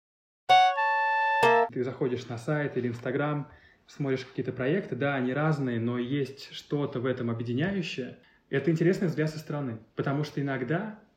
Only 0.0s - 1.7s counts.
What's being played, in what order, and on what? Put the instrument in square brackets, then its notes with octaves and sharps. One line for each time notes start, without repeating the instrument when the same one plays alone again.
[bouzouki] C#5 [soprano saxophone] F#5
[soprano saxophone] A5
[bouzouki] A#3 E5